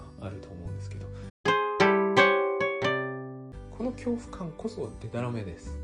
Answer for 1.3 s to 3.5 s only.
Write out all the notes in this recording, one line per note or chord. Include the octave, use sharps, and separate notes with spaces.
G#4 C5
G3 E4 G4 A4
G4 C5 C#5 F#5 G#5
C#5
C3 D5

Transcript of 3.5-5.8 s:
この恐怖感こそデタラメです。